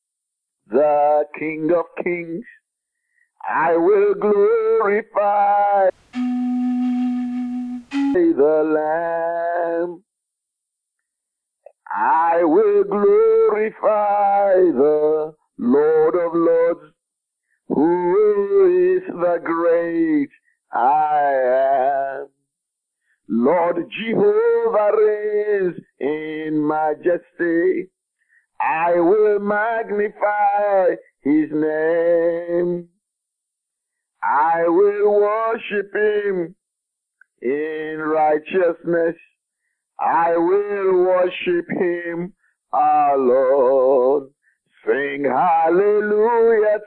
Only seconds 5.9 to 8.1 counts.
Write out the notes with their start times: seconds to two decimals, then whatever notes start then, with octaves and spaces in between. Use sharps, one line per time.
6.14 B3
7.92 C#4